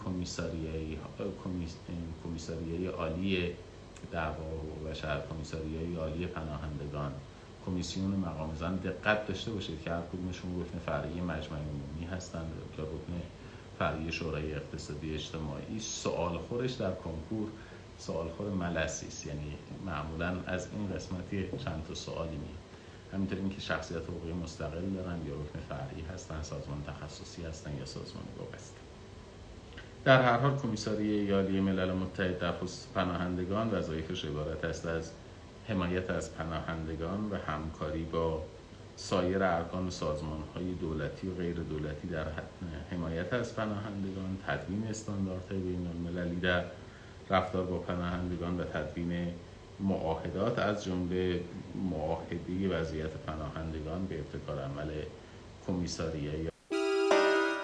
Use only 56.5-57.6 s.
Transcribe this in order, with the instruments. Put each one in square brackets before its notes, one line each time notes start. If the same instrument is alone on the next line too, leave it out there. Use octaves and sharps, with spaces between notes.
[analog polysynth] E4 D#6 F6 [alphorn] G4
[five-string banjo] G3 D4 D#4